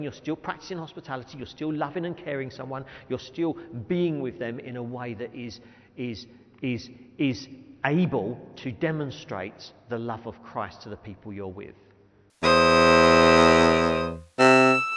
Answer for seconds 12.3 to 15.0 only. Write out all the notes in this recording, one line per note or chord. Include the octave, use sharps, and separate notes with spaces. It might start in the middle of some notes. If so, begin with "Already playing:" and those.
E2 C5 D#6
C3 E6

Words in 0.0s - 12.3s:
You're still practicing hospitality, you're still loving and caring someone, you're still being with them in a way that is, is, is, is able to demonstrate the love of Christ to the people you're with.